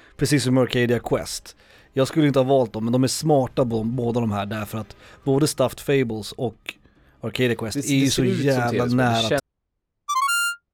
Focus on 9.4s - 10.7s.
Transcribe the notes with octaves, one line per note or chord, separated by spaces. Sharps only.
D6
C6
C#6
F6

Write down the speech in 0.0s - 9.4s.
Precis som Arcadia Quest. Jag skulle inte ha valt dem, men de är smarta båda de här därför att både Stuffed Fables och Arcadia Quest Det- är ju så jävla nära tv-spel.